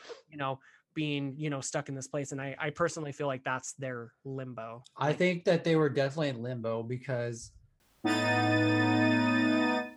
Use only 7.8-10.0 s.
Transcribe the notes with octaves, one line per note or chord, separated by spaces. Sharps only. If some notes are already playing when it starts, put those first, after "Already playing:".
A2 B3 D#4 A6 D#7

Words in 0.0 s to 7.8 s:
you know being you know stuck in this place and i i personally feel like that's their limbo. I think that they were definitely in limbo because